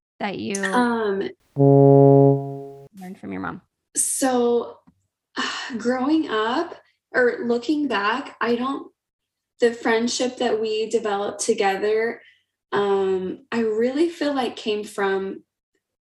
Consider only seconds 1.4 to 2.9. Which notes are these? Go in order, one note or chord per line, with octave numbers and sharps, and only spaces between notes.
C#3